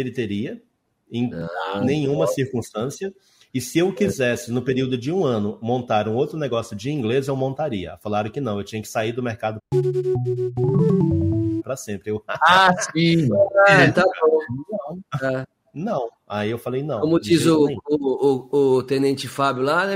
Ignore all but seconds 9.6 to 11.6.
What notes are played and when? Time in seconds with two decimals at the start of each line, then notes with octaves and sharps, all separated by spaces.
9.72 C#3 F#4
9.83 F#4
9.94 F#4
10.04 F#4
10.15 B2
10.25 F#4
10.37 F#4
10.57 B2 F#4
10.64 C#3
10.68 D3 G4
10.74 F#3
10.79 E3 A4
10.89 F#3 G4
11.00 D3 E4
11.11 F#2
11.21 G2
11.32 A2